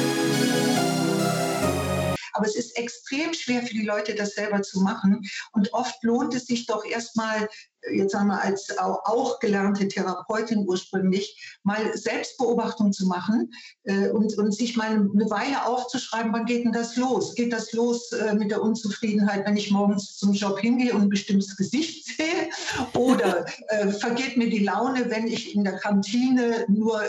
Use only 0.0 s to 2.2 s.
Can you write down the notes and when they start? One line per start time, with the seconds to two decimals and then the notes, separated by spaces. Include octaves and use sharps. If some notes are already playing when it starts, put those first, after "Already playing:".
Already playing: C#3 E3 G#3 B3 G#5 G#6
0.33 F#5 F#6
0.76 C3 E3 G3 F5 F6
1.19 E5 E6
1.62 F2 C#3 F#3 D#5 D#6